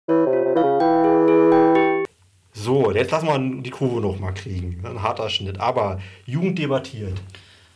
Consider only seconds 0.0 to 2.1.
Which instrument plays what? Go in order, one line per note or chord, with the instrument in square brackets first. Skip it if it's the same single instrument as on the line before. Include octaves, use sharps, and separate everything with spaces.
[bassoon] E3 [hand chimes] C#5
[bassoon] C3
[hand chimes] F4
[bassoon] C3
[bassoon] E3 [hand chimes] F5
[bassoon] C#3
[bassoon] E3 [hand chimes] G5
[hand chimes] G#4
G#4
G5
G4